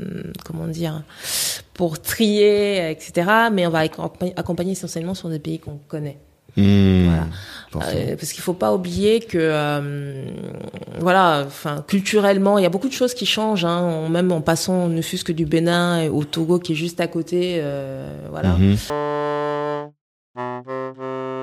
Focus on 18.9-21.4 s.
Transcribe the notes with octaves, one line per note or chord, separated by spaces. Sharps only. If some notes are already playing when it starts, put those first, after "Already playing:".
Already playing: D3
B2
C3
C3